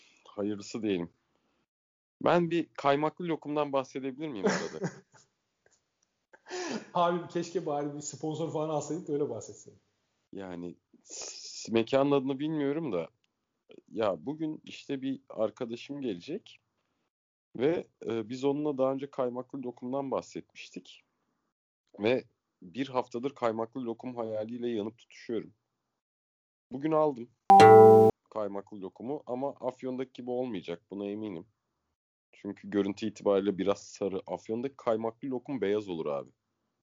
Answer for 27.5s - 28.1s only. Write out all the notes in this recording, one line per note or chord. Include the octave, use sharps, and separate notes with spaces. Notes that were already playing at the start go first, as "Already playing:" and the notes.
Already playing: G3
A2